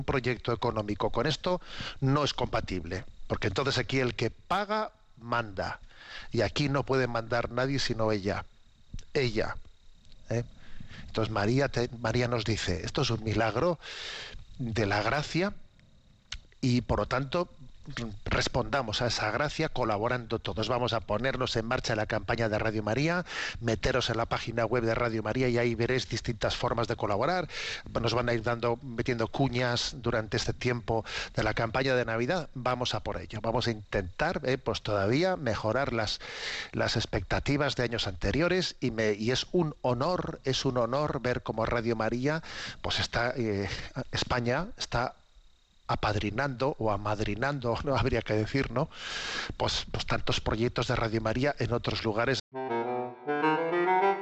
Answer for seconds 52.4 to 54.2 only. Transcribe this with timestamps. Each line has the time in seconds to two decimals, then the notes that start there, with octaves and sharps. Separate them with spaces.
52.54 C3
52.69 A#2
52.84 B2
53.27 D3
53.42 D#3
53.57 E3
53.72 F3
53.86 F#3
54.01 G3